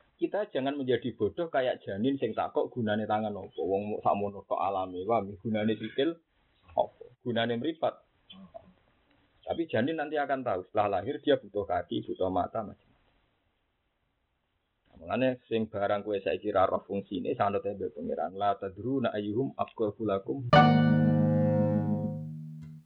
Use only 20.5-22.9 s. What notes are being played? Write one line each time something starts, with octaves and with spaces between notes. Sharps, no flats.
G#2 D#3 G#3 A#3 D5 F#5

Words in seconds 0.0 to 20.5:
kita jangan menjadi bodoh kayak janin sing takok gunane tangan opo. Wong sakmono kok alami wah gunane sikil opo? Gunane mripat. Tapi janin nanti akan tahu setelah lahir dia butuh kaki butuh mata macam Mengenai sing barang kue saya kira roh fungsi ini sangat tebe pengiran la tadru na ayuhum afkur lakum.